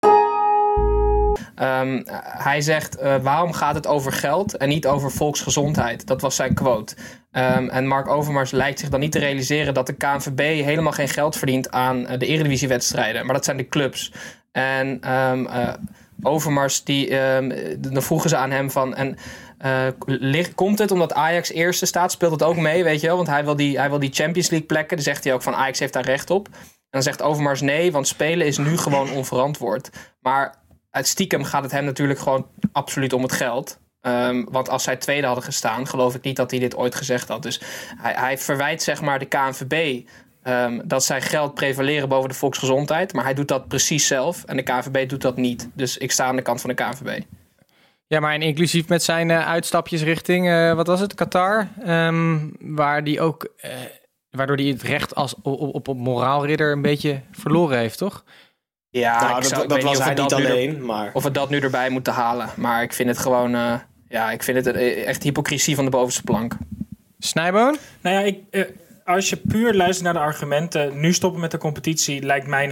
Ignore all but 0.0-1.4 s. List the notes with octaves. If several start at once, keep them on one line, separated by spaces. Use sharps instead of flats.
G#4 A#5
A1